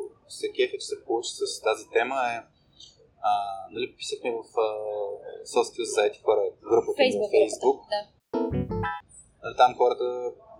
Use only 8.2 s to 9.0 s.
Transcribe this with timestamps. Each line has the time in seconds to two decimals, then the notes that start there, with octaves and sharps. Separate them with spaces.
8.34 B3 C4 E4 A4 A#4
8.50 C#2 G2 C#3 F#3 B3
8.68 G1 G#2 F3 A4
8.83 G#5 B5 E6 G6 A6